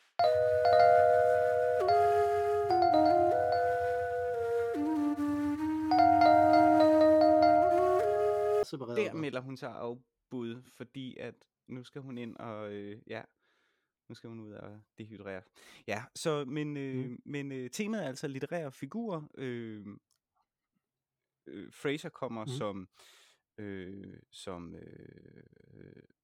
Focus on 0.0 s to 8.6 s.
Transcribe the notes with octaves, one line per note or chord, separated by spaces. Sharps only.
F5
B4 D#5
F5
D#5
F5
F#4
G#4 F5
F4 F#5
F5
D#4 D#5
F5
F4
B4
F5
A#4
D4
D#4
D4
D4
D#4
F#5
F5
F5
D#5
F5
D#5
D#5
F5
F5
F#4
F4
F#4
A#4
G#4